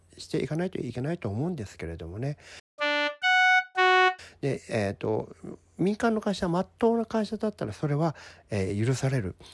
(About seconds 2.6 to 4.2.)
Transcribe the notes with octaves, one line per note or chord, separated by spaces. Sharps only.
D4
F#5
F#4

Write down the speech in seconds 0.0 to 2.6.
していかないといけないと思うんですけれどもね。